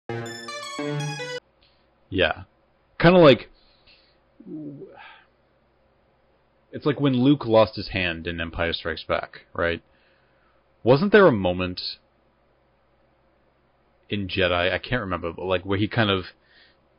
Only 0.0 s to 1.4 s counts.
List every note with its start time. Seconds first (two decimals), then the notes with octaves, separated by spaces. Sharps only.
0.09 A#2
0.26 A6
0.48 D5
0.63 C#6
0.79 D3
1.00 G#5
1.19 B4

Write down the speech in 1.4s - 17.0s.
yeah, kind of like it's like when Luke lost his hand in Empire Strikes Back, right? Wasn't there a moment in Jedi? I can't remember, but like where he kind of